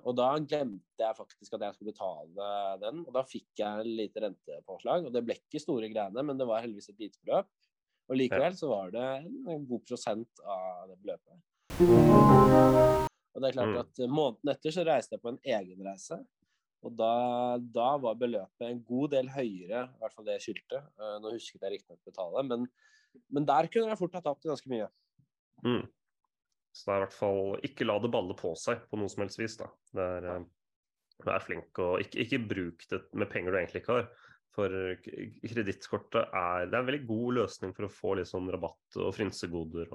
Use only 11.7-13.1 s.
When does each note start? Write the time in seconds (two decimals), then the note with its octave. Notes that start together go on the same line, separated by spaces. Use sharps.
11.80 F3
11.85 A#2
11.96 D#3
12.07 G#3
12.13 C#3
12.29 C3 C4
12.51 D#4
12.74 D#4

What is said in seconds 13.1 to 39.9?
Og det er klart Mm. at måneden etter så reiste jeg på en egen reise. Og da, da var beløpet en god del høyere, i hvert fall det jeg skyldte. Eh, Nå husket jeg riktignok betale, men, men der kunne jeg fort ha tapt ganske mye. Mm. Så det er i hvert fall ikke la det balle på seg på noe som helst vis. da. Det er, eh, Vær flink og ikke, ikke bruk det med penger du egentlig ikke har. For kredittkortet er, er en veldig god løsning for å få litt sånn rabatt og frynsegoder